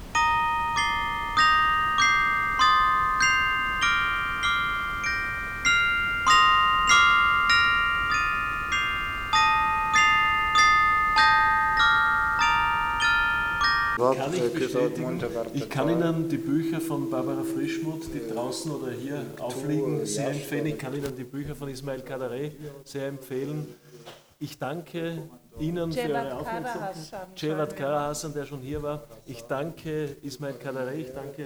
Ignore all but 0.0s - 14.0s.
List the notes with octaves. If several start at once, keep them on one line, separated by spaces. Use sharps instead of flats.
A#5 D#6 A#6 D#7 G7
D6 A6 C7 G7
D#6 G6 A#6 F7
D6 G6 C7
C6 D#6 A6
G6 C7 F7
D6 F6 A#6 D7 G7
D6 F6 C7 G7
G6 A#6 D7
F6 C7 F7
C6 D#6 A#6 F7
D6 F6 C7 F7
F6 A#6 D7 F7
D#6 A6 D#7
D6 G6 C7 F7
A5 D#6 A#6 D#7
D#6 A6 C7 F7
D#6 A6 C7
A5 D#6 G6 A#6
D6 F6 A#6
A#5 D#6 A6 D7 F7
F6 A6 D#7 G7
D6 G6 A#6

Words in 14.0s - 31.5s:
Wort, Kann ich. Monteverde. Ich kann Ihnen die Bücher von Barbara Frischmuth, die draußen oder hier aufliegen, sehr empfehlen. Ich kann Ihnen die Bücher von Ismail Kadare sehr empfehlen. Ich danke Ihnen für Ihre Aufmerksamkeit. Cevat Karahasan, der schon hier war. Ich danke Ismail Kadare, ich danke